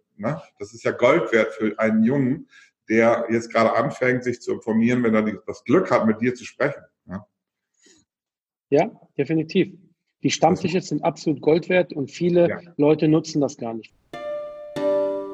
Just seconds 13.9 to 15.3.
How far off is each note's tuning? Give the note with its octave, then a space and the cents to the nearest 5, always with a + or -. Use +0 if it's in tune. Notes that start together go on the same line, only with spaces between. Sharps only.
D5 +20 F5 +0
G3 +0 D4 +0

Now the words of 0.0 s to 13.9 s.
na, das ist ja Gold wert für einen Jungen, der jetzt gerade anfängt, sich zu informieren, wenn er die, das Glück hat, mit dir zu sprechen. Ja, ja definitiv. Die Stammtische sind absolut Gold wert und viele ja. Leute nutzen das gar nicht.